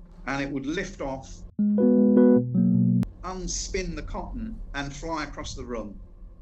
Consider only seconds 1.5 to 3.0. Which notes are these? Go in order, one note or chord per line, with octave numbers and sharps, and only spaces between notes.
G#3
B3 F#4 B4
G#3
B3 F#4 B4
B2
F#3 A#3
B2